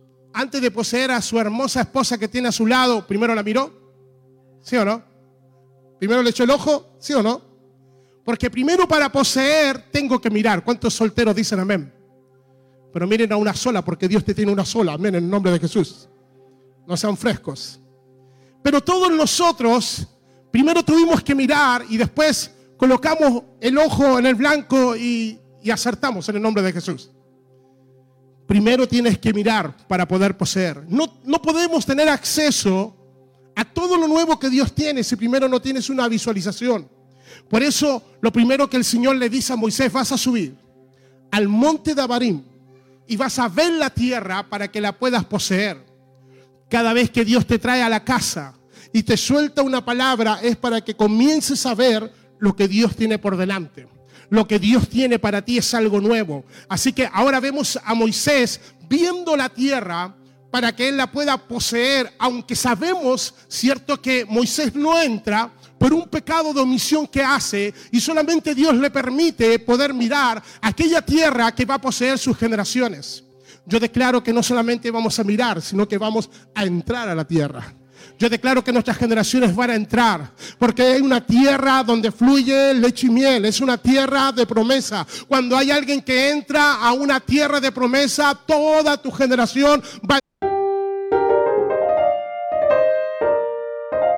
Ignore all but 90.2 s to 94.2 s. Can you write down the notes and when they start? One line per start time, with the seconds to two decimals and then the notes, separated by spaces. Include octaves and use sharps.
90.42 G4
91.12 G4 A#4
91.29 A#4 D5
91.46 G#4 C5
91.58 G4 A#4
91.70 C5 D#5
91.82 F5
91.89 D#5
91.97 D5 F5
92.52 D#5
92.62 D5
92.70 C5 D#5
93.21 A#4 D5
93.92 C5 D#5
94.02 F5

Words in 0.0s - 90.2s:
antes de poseer a su hermosa esposa que tiene a su lado, primero la miró? ¿Sí o no? Primero le echó el ojo, ¿sí o no? Porque primero para poseer tengo que mirar. ¿Cuántos solteros dicen amén? Pero miren a una sola, porque Dios te tiene una sola. Amén, en el nombre de Jesús. No sean frescos. Pero todos nosotros, primero tuvimos que mirar y después colocamos el ojo en el blanco y, y acertamos en el nombre de Jesús. Primero tienes que mirar para poder poseer. No, no podemos tener acceso a todo lo nuevo que Dios tiene si primero no tienes una visualización. Por eso, lo primero que el Señor le dice a Moisés, vas a subir al monte de Abarim y vas a ver la tierra para que la puedas poseer. Cada vez que Dios te trae a la casa y te suelta una palabra es para que comiences a ver lo que Dios tiene por delante. Lo que Dios tiene para ti es algo nuevo. Así que ahora vemos a Moisés viendo la tierra para que él la pueda poseer, aunque sabemos, cierto, que Moisés no entra por un pecado de omisión que hace y solamente Dios le permite poder mirar aquella tierra que va a poseer sus generaciones. Yo declaro que no solamente vamos a mirar, sino que vamos a entrar a la tierra. Yo declaro que nuestras generaciones van a entrar, porque hay una tierra donde fluye leche y miel, es una tierra de promesa. Cuando hay alguien que entra a una tierra de promesa, toda tu generación va a